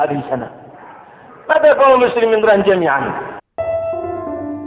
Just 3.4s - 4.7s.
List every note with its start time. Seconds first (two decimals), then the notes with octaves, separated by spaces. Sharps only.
3.58 E5
3.93 F4
4.03 F4
4.15 E4
4.27 D4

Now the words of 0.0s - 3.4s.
ada di sana pada kaum muslimin ranjamian.